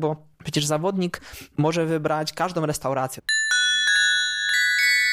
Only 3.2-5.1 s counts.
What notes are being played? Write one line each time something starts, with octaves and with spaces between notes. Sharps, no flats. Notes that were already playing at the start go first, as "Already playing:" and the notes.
A6
F#6
G#6
A6
A6
B6
C#7
B6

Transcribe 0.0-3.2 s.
Bo przecież zawodnik może wybrać każdą restaurację.